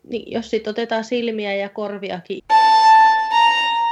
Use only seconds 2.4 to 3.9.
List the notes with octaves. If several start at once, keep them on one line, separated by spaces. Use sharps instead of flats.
A5
A#5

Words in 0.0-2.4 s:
niin jos sit otetaan silmiä ja korviakin